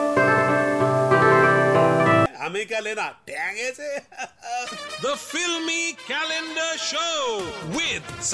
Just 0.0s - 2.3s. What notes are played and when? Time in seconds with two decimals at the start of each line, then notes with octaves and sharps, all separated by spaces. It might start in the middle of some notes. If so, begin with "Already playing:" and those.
Already playing: A3 D4
0.16 C3 C5
0.28 A4
0.37 C5
0.48 A3 D4
0.80 C3
1.11 E3 C4 G4
1.22 A4
1.32 C5
1.43 C3 D5
1.74 E3 C4
2.00 D5
2.06 A2 E5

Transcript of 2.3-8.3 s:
हमें क्या लेना? टैंगे से। The Filmy Calendar Show with